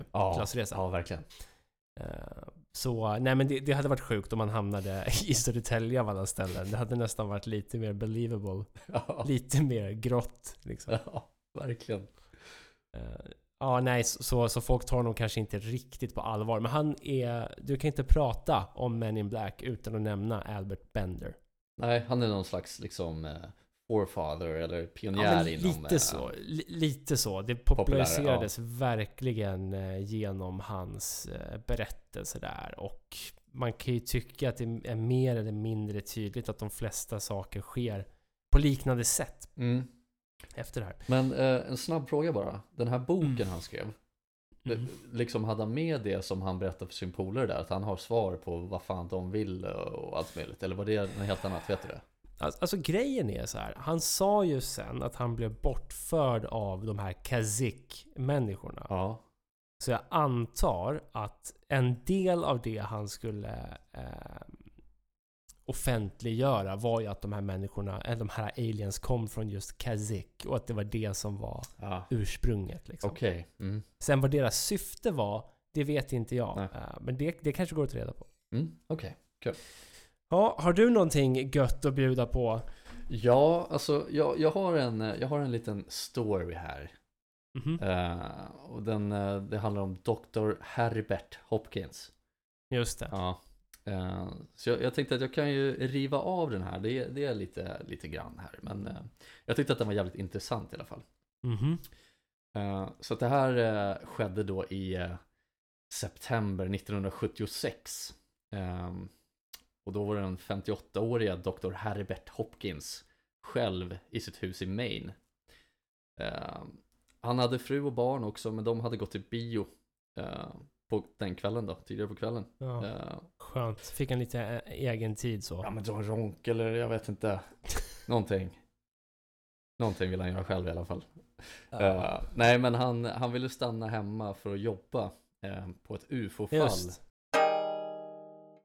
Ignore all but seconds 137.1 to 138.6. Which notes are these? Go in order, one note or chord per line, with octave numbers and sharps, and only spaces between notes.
D#3 G3 G#4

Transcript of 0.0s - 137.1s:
Ja, Klassresa. ja, verkligen. Eh, Så, nej men det, det hade varit sjukt om man hamnade i Södertälje av alla ställen. Det hade nästan varit lite mer believable. Ja, Lite mer grått liksom. ja verkligen. Ja, nej, så, så folk tar honom kanske inte riktigt på allvar. Men han är... Du kan inte prata om Men in Black utan att nämna Albert Bender. Nej, han är någon slags liksom eh, forefather eller Ja, pionjär men inom... lite eh, så. Li, lite så. Det populariserades verkligen eh, genom hans eh, berättelse där. Och man kan ju tycka att det är mer eller mindre tydligt att de flesta saker sker på liknande sätt Mm. Efter det här. Men eh, en snabb fråga bara. Den här boken Mm. han skrev, Mm. liksom hade han med det som han berättade för sin polare där? Att han har svar på vad fan de vill och allt möjligt? Eller var det något helt annat? Vet du det? Alltså, alltså grejen är så här. Han sa ju sen att han blev bortförd av de här Kazik-människorna. Ja. Så jag antar att en del av det han skulle eh, offentliggöra var ju att de här människorna, eller de här aliens kom från just Kazik och att det var det som var Ja. ursprunget liksom. Okej. Mm. Sen vad deras syfte var, det vet inte jag. Nej. Eh, men det, det kanske går att reda på. Mm, Okej. Ja, har du någonting gött att bjuda på? Ja, alltså jag, jag, har en, jag har en liten story här. Mhm. Eh, och den, eh, det handlar om Dr. Herbert Hopkins. Just det. Ja. Eh, så jag, jag tänkte att jag kan ju riva av den här, det, är- det är lite, lite grann här. Men eh, jag tyckte att den var jävligt intressant i alla fall. Mhm. Eh, så det här skedde då i september 1976. Ehm, och då var den 58-åriga Dr. Herbert Hopkins själv i sitt hus i Maine. Ehm, han hade fru och barn också, men de hade gått till bio eh, på den kvällen då, tidigare på kvällen. Ja, Eh, skönt. Fick en lite ä- egen tid så. ja men en ronk eller jag vet inte, någonting. Någonting vill han göra själv i alla fall. Eh, nej men han, han ville stanna hemma för att jobba eh, på ett ufo-fall Just.